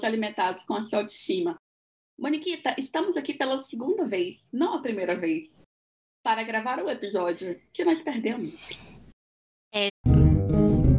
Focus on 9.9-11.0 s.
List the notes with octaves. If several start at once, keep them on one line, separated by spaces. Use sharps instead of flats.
B2 D3 D#3 G#3
G1 D#2 D#3
G2
D#3 G#3
F#1 B2 D#3
E1 C2 C3 F#3